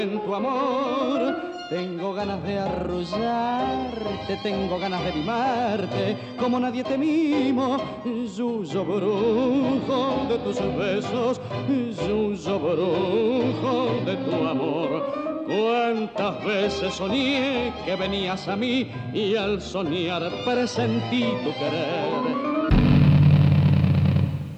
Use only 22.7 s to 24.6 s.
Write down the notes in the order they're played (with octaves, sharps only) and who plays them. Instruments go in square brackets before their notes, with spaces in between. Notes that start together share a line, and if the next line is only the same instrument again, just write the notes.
[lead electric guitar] C2 F#2 [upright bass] D3 B3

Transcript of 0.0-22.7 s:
en tu amor. Tengo ganas de arrullarte, tengo ganas de mimarte, como nadie te mimo. Yuyo brujo de tus besos, yuyo brujo de tu amor. Cuántas veces soñé que venías a mí y al soñar presentí tu querer.